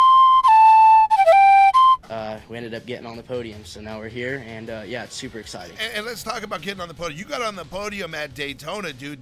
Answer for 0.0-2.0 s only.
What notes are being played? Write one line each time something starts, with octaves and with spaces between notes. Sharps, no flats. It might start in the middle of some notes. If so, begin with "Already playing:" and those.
Already playing: C6
C6
A5
A5
G5
E5
G5
C6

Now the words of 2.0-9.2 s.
uh, we ended up getting on the podium. So now we're here, and uh, yeah, it's super exciting. And, and let's talk about getting on the podium. You got on the podium at Daytona, dude.